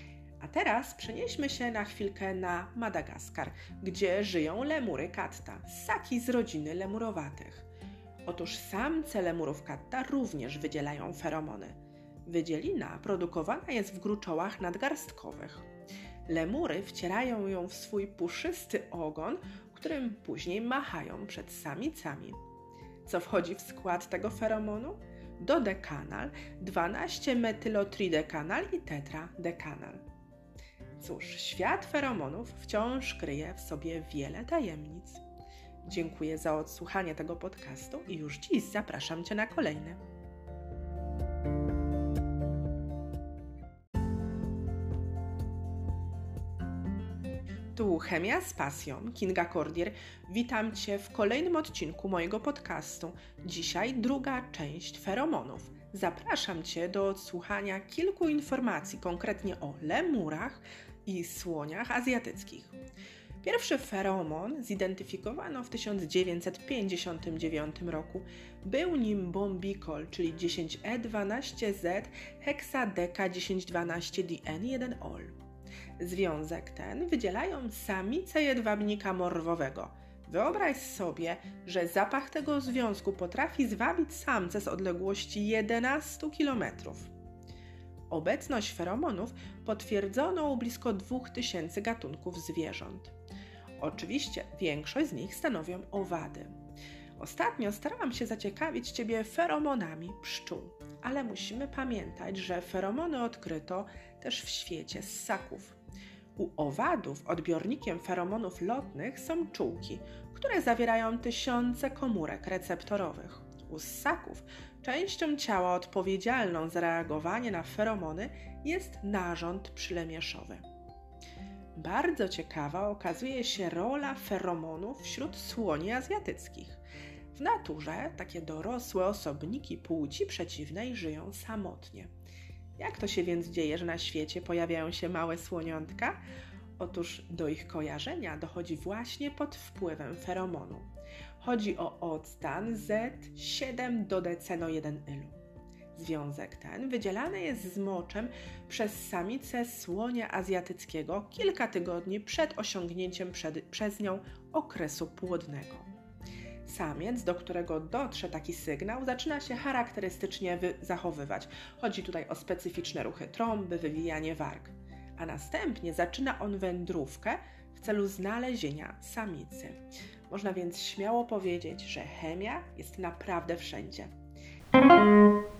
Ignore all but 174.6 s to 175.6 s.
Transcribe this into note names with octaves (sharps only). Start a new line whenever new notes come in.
C4
C#4
F4
G#3